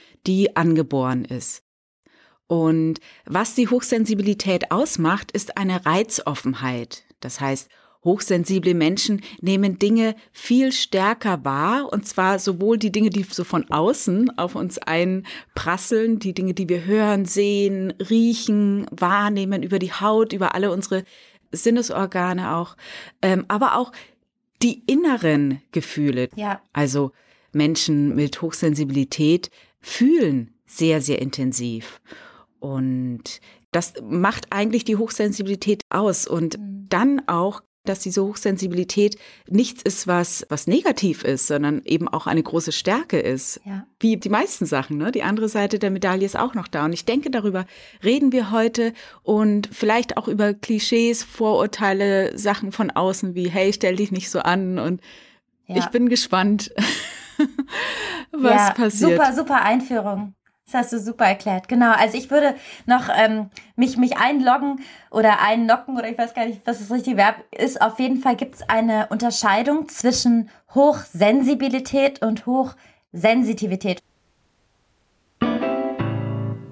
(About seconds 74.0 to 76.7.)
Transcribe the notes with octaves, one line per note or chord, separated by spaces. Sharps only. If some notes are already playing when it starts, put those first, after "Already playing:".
A#3 B3 D4 E4
C4 C#4 E4 G4 C5 E5
A2 C#3 E3 G3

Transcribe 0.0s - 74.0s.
die angeboren ist. Und was die Hochsensibilität ausmacht, ist eine Reizoffenheit. Das heißt, hochsensible Menschen nehmen Dinge viel stärker wahr, und zwar sowohl die Dinge, die so von außen auf uns einprasseln, die Dinge, die wir hören, sehen, riechen, wahrnehmen über die Haut, über alle unsere Sinnesorgane auch, ähm, aber auch die inneren Gefühle. Ja. Also Menschen mit Hochsensibilität fühlen sehr, sehr intensiv. Und das macht eigentlich die Hochsensibilität aus. Und mhm. dann auch, dass diese Hochsensibilität nichts ist, was, was negativ ist, sondern eben auch eine große Stärke ist. Ja. Wie die meisten Sachen. Ne? Die andere Seite der Medaille ist auch noch da. Und ich denke, darüber reden wir heute und vielleicht auch über Klischees, Vorurteile, Sachen von außen wie, hey, stell dich nicht so an. Und ja. ich bin gespannt, was ja, passiert. Super, super Einführung. Das hast du super erklärt. Genau. Also ich würde noch ähm, mich, mich einloggen oder einlocken oder ich weiß gar nicht, was das richtige Verb ist. Auf jeden Fall gibt es eine Unterscheidung zwischen Hochsensibilität und Hochsensitivität.